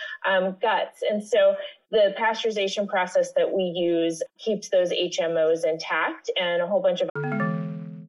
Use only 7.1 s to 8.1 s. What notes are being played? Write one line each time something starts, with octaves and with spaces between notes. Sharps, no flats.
D3
B3
G#3
E3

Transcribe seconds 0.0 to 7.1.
um, guts. And so the pasteurization process that we use keeps those HMOs intact and a whole bunch of